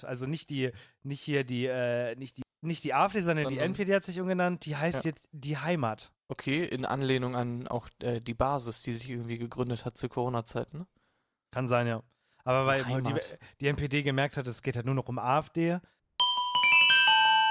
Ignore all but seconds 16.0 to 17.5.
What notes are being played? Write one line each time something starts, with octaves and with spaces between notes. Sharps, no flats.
B5 G7
B5
B5 F#7
D7
B5 E7
F#7
G6 G7
A5 F#7
A5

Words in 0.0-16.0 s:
Also nicht die, nicht hier die, äh, nicht die, nicht die AfD, sondern die Sondern- NPD hat sich umgenannt. Die heißt Ja. jetzt die Heimat. Okay, in Anlehnung an auch äh, die Basis, die sich irgendwie gegründet hat zur Corona-Zeit, ne? Kann sein, ja. Aber weil die, Heimat. die NPD gemerkt hat, es geht halt nur noch um AfD,